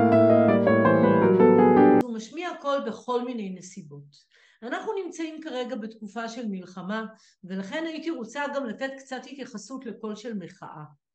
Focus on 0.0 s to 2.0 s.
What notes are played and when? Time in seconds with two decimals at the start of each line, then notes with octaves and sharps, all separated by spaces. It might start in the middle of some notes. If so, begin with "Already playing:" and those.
Already playing: A2 A#3 F5
0.12 A2 E5
0.30 A#3 D#5
0.48 G3 D5
0.66 A2 C#5
0.85 E3 C5
1.03 G3 B4
1.22 F#3 A#4
1.40 B3 A4
1.58 B3 G#4
1.76 D4 G4